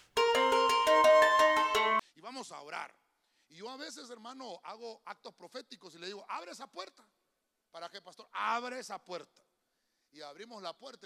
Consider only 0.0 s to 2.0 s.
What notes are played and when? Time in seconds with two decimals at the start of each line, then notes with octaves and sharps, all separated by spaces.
0.17 A#4 C6
0.26 A#5
0.35 C4 C6
0.52 A#4
0.69 A#4
0.87 D#4
1.04 D#4
1.22 A5
1.39 D#4
1.57 A4
1.75 A3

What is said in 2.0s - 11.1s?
y vamos a orar. Y yo a veces, hermano, hago actos proféticos y le digo, abre esa puerta. ¿Para qué, pastor? Abre esa puerta y abrimos la puerta